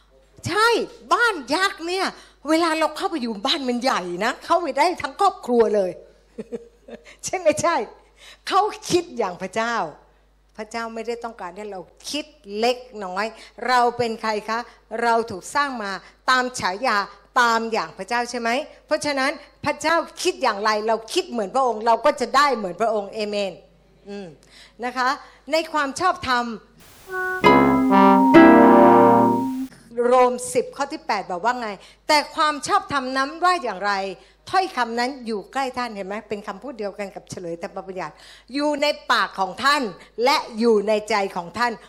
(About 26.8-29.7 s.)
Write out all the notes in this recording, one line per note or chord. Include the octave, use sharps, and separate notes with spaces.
F#4
C#2 C4 E4 G#4 B5
G3 A#5
A#2 G3 D4 E4 G4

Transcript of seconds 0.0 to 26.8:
ใช่บ้านยักษ์เนี่ยเวลาเราเข้าไปอยู่บ้านมันใหญ่นะ เข้าไปได้ทั้งครอบครัวเลยใช่ไม่ใช่เขาคิดอย่างพระเจ้าพระเจ้าไม่ได้ต้องการให้เราคิดเล็กน้อยเราเป็นใครคะเราถูกสร้างมาตามฉายาตามอย่างพระเจ้าใช่ไหมเพราะฉะนั้นพระเจ้าคิดอย่างไร เราคิดเหมือนพระองค์ เราก็จะได้เหมือนพระองค์เอเมนนะคะในความชอบธรรม